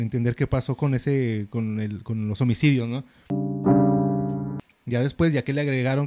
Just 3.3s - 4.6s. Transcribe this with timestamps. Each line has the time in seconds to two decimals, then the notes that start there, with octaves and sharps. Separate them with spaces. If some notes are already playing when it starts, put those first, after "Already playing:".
Already playing: C#3 G3 D4
3.64 C#3 G3 D4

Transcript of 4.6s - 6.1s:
Ya después, ya que le agregaron